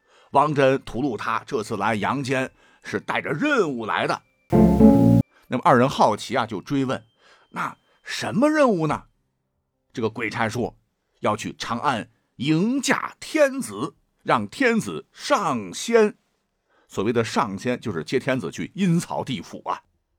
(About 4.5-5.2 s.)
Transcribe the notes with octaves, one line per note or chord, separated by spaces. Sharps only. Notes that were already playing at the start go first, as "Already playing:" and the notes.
C#2 C#3 F3 A3
A3 C#4
A#1 A#2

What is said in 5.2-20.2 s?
那么，二人好奇啊，就追问：“那什么任务呢？”这个鬼差说：“要去长安迎驾天子，让天子上仙。”所谓的上仙就是接天子去阴曹地府啊，